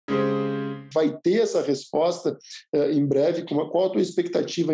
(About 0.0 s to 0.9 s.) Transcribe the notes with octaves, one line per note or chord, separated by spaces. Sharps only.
C#3 G#3 C4 G4 C5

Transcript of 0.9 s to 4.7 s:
vai ter essa resposta uh, em breve? Qual a tua expectativa